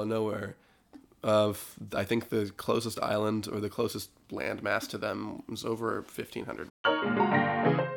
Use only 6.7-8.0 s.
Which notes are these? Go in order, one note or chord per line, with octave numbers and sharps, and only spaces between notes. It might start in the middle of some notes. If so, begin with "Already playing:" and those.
D#4 A#4 C#5 F6 F#7
D#2 A#2 G#3
F#1 G#3 F4 F#4 F#5 A#5
G2 A#2 D3 F5 G5 A#6
C#3 E3 G#4
C5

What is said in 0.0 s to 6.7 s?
of nowhere. Of I think the closest island or the closest land mass to them was over fifteen hundred